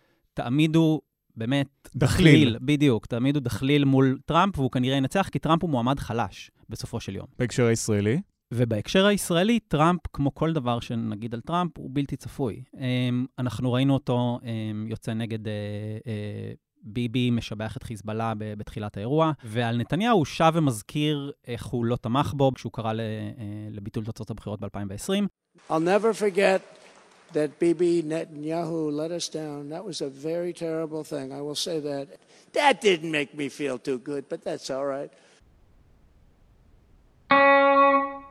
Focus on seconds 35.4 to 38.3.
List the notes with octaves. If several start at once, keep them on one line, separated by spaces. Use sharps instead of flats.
C#4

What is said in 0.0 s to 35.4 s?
תעמידו באמת דחליל. דחליל, בדיוק, תעמידו דחליל מול טראמפ, והוא כנראה ינצח, כי טראמפ הוא מועמד חלש בסופו של יום. בהקשר הישראלי? ובהקשר הישראלי, טראמפ, כמו כל דבר שנגיד על טראמפ, הוא בלתי צפוי. אמ, אנחנו ראינו אותו אמ, יוצא נגד אה, אה, ביבי משבח את חיזבאללה בתחילת האירוע, ועל נתניהו הוא שב ומזכיר איך הוא לא תמך בו כשהוא קרא לביטול תוצאות הבחירות ב-2020. I'll never forget that Bibi Netanyahu let us down. That was a very terrible thing. I will say that. That didn't make me feel too good, but that's all right.